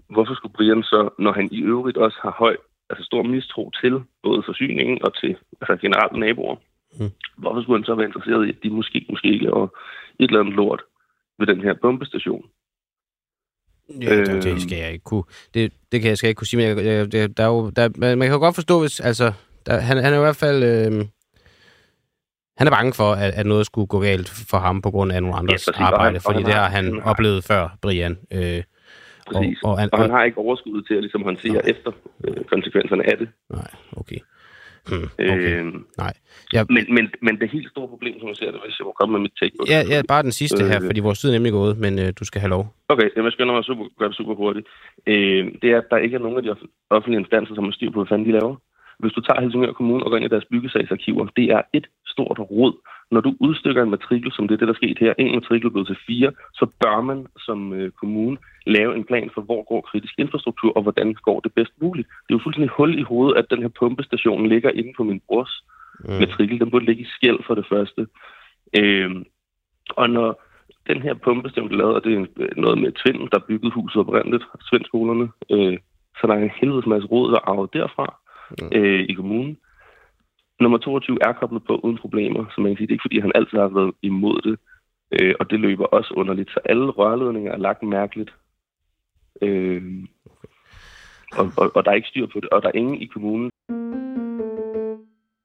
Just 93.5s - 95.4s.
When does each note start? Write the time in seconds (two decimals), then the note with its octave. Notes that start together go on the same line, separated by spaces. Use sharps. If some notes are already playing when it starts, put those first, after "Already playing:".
93.69 A#3
93.92 C4
94.16 A#3
94.39 A3
94.57 A3
94.74 A3